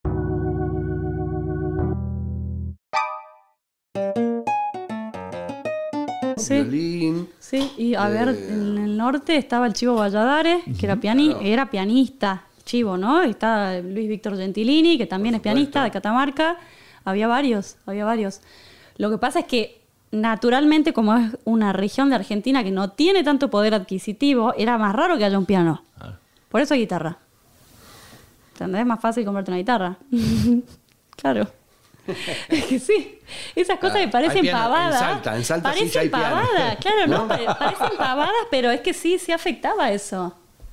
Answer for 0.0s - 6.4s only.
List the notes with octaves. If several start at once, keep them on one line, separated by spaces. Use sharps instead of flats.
C#2 G2 A#2 D#3 F#4
E2 B2 G3
D#5 G5 A5 B5 D6 D#6
G3
A#3
G#5
F#4
A3
F#2
F2
C#4
D#5
D4
F#5
C4